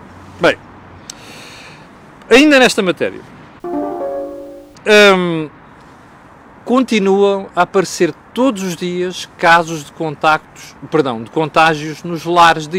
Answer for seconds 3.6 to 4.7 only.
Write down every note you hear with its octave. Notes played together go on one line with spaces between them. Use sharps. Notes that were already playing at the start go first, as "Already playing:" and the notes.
F4
D4
G4
F4
C#5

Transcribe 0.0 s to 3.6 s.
Bem, ainda nesta matéria,